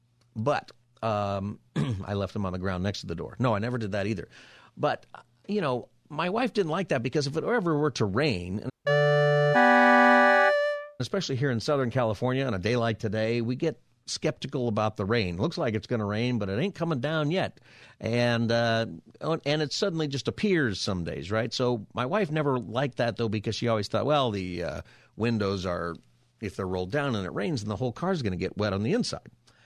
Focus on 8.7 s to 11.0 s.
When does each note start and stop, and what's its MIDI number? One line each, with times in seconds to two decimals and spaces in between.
8.87 9.51 50
8.87 10.94 74
9.55 10.47 59
9.55 10.48 67
9.55 10.48 78
9.55 10.48 80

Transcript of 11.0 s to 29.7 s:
especially here in Southern California on a day like today, we get skeptical about the rain. Looks like it's going to rain, but it ain't coming down yet, and uh, and it suddenly just appears some days, right? So my wife never liked that though because she always thought, well, the uh, windows are if they're rolled down and it rains, then the whole car's going to get wet on the inside.